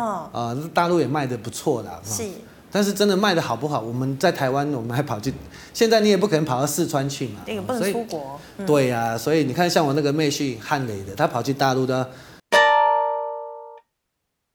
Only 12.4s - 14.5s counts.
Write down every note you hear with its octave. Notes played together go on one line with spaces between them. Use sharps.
A#4 D5 A5 A#5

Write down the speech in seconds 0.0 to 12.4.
哦。啊，大陆也卖的不错的。是。但是真的卖的好不好？我们在台湾，我们还跑去，现在你也不可能跑到四川去嘛。这个不能出国。对呀，所以你看，像我那个妹婿汉磊的，他跑去大陆的。